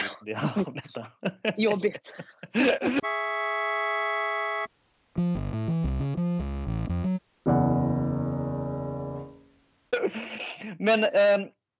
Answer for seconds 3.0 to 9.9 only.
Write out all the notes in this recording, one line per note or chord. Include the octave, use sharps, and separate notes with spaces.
G#4 E5 C#6
F3
G1
A2
E3
C2
C#3
F3
C#2
A1
F2
F#3
F#1 E2 F#5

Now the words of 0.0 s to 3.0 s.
vi skulle göra om detta. Jobbigt.